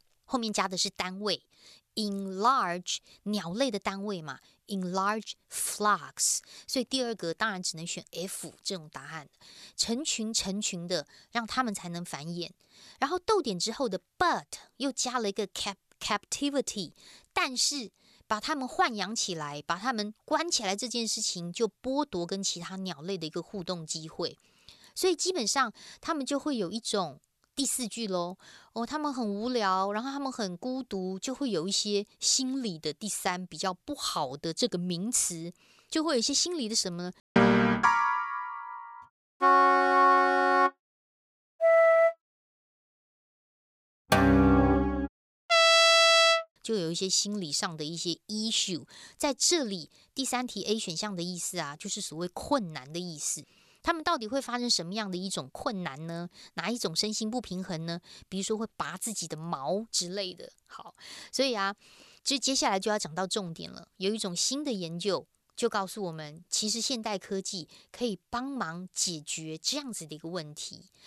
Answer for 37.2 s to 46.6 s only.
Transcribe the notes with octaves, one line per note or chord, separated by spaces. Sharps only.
B1 G3 A#3
A#5 B5 C#6 D6 F6 G#6
C#4 F#4
E5
C2 G2 C#4
E5